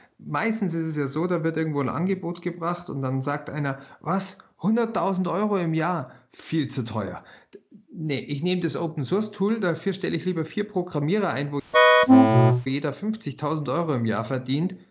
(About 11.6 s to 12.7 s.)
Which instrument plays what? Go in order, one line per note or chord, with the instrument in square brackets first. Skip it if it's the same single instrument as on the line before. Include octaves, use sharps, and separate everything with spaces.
[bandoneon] B4 D#5 C#6
[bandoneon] A2 [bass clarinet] C4
[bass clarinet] B2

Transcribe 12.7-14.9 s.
jeder 50.000 Euro im Jahr verdient.